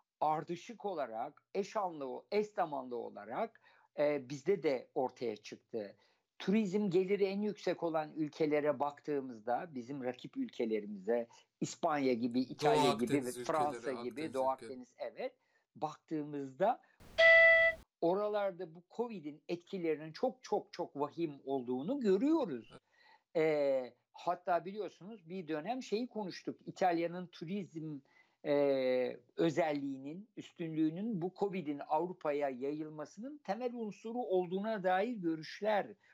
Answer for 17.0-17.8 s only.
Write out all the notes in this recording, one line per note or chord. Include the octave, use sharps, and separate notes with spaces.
E5